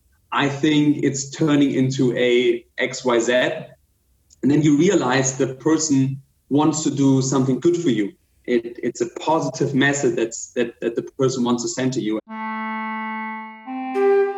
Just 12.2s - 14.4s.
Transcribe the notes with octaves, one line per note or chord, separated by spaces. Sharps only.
A3
C4
G4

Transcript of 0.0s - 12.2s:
I think it's turning into a X Y Z." And then you realize the person wants to do something good for you. It, it's a positive message that's that, that the person wants to send to you.